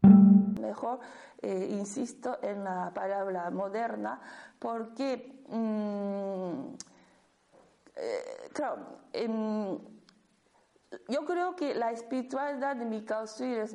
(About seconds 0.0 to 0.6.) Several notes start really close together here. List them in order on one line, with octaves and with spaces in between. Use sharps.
G3 A#3 A3